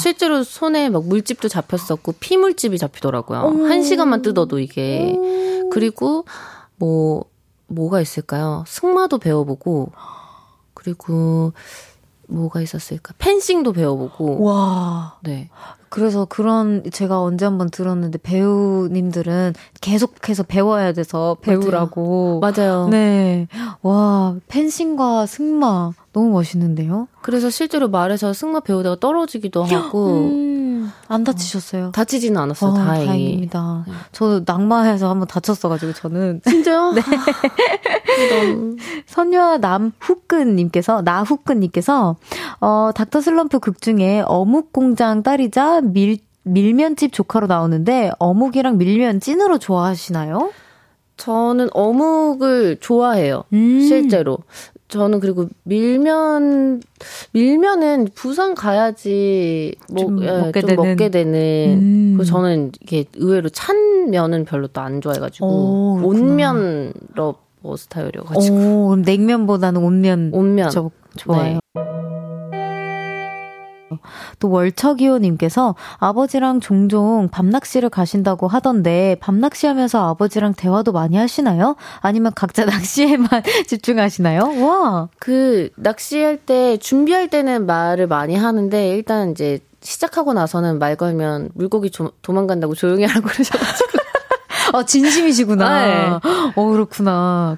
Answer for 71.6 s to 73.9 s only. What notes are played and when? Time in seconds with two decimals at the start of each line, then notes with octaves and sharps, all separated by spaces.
71.75 E3 B4 D#5
72.53 G4